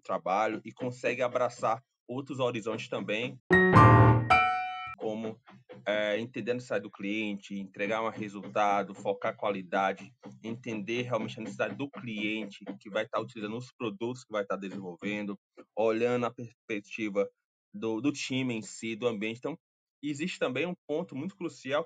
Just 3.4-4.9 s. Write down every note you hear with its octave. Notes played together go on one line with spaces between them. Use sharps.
F#3 A#6
D#1 G#1 G2 C6 D6
F#5 E6 D7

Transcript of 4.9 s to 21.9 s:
como é, entender a necessidade do cliente, entregar um resultado, focar qualidade, entender realmente a necessidade do cliente que vai estar utilizando os produtos que vai estar desenvolvendo, olhando a perspectiva do, do time em si, do ambiente. Então, existe também um ponto muito crucial